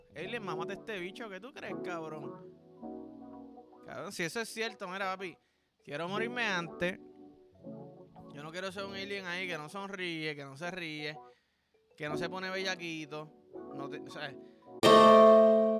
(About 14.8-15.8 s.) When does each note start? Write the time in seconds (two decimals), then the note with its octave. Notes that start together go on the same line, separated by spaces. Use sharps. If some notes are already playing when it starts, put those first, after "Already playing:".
14.83 A3 C5 D#5 D6